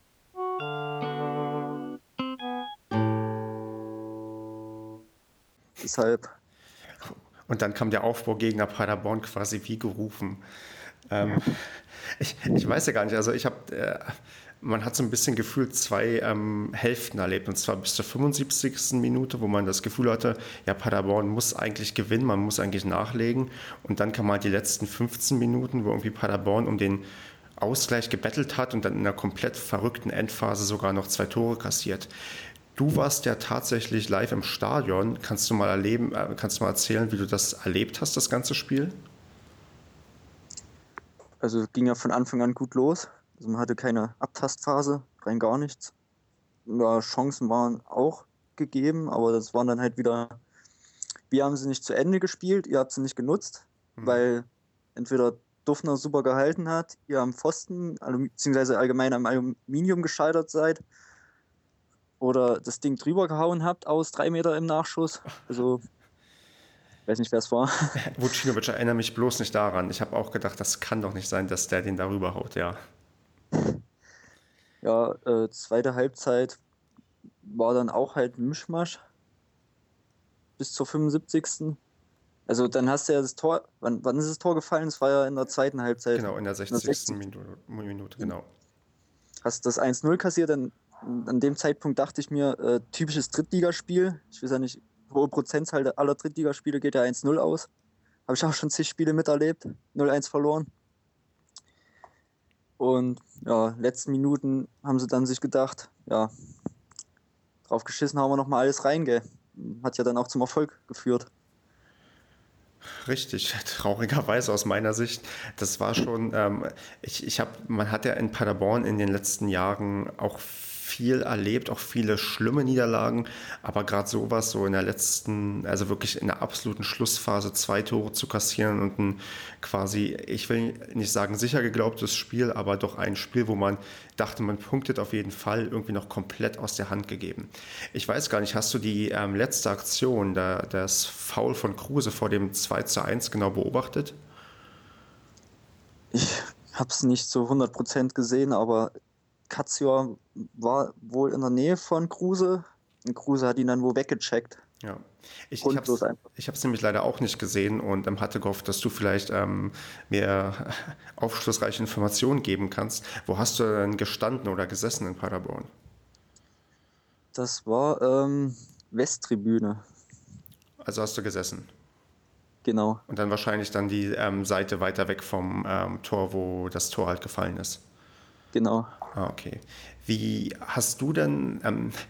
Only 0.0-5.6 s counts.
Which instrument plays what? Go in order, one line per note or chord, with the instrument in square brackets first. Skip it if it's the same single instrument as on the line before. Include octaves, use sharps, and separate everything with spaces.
[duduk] F#4
[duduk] D3 [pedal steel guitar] F5
[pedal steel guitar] B3 D4 F#4
C4
[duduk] B3 [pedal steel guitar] G#5
[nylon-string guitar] A2 G4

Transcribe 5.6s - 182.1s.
Deshalb und dann kam der Aufbaugegner Paderborn quasi wie gerufen. Ähm, ich, ich weiß ja gar nicht, also ich habe, äh, man hat so ein bisschen gefühlt zwei ähm, Hälften erlebt. Und zwar bis zur 75. Minute, wo man das Gefühl hatte, ja, Paderborn muss eigentlich gewinnen, man muss eigentlich nachlegen. Und dann kam halt die letzten 15 Minuten, wo irgendwie Paderborn um den Ausgleich gebettelt hat und dann in einer komplett verrückten Endphase sogar noch zwei Tore kassiert. Du warst ja tatsächlich live im Stadion. Kannst du mal erleben, äh, kannst du mal erzählen, wie du das erlebt hast, das ganze Spiel? Also es ging ja von Anfang an gut los. Also man hatte keine Abtastphase, rein gar nichts. Ja, Chancen waren auch gegeben, aber das waren dann halt wieder, wir haben sie nicht zu Ende gespielt, ihr habt sie nicht genutzt, mhm. weil entweder Duffner super gehalten hat, ihr am Pfosten, beziehungsweise allgemein am Aluminium gescheitert seid oder das Ding drüber gehauen habt aus drei Meter im Nachschuss. Also, ich weiß nicht, wer es war. Vucinovic, erinnere mich bloß nicht daran. Ich habe auch gedacht, das kann doch nicht sein, dass der den darüber haut, ja. Ja, äh, zweite Halbzeit war dann auch halt ein Mischmasch. Bis zur 75. Also dann hast du ja das Tor, wann, wann ist das Tor gefallen? Es war ja in der zweiten Halbzeit. Genau, in der 60. In der 60. Minute, Minute, genau. Hast das 1-0 kassiert, dann an dem Zeitpunkt dachte ich mir, äh, typisches Drittligaspiel. Ich weiß ja nicht, hohe Prozentzahl aller Drittligaspiele geht ja 1-0 aus. Habe ich auch schon zig Spiele miterlebt. 0-1 verloren. Und ja, letzten Minuten haben sie dann sich gedacht, ja, drauf geschissen haben wir nochmal alles rein, gell. Hat ja dann auch zum Erfolg geführt. Richtig, traurigerweise aus meiner Sicht. Das war schon, ähm, ich, ich habe, man hat ja in Paderborn in den letzten Jahren auch viel erlebt, auch viele schlimme Niederlagen, aber gerade sowas so in der letzten, also wirklich in der absoluten Schlussphase zwei Tore zu kassieren und ein quasi, ich will nicht sagen sicher geglaubtes Spiel, aber doch ein Spiel, wo man dachte, man punktet auf jeden Fall, irgendwie noch komplett aus der Hand gegeben. Ich weiß gar nicht, hast du die ähm, letzte Aktion, der, das Foul von Kruse vor dem 2 zu 1 genau beobachtet? Ich habe es nicht zu 100% gesehen, aber Kazior war wohl in der Nähe von Kruse. Und Kruse hat ihn dann wo weggecheckt. Ja, ich, ich habe es nämlich leider auch nicht gesehen und ähm, hatte gehofft, dass du vielleicht ähm, mir aufschlussreiche Informationen geben kannst. Wo hast du denn gestanden oder gesessen in Paderborn? Das war ähm, Westtribüne. Also hast du gesessen? Genau. Und dann wahrscheinlich dann die ähm, Seite weiter weg vom ähm, Tor, wo das Tor halt gefallen ist. Genau. Ah, okay. Wie hast du denn, ähm,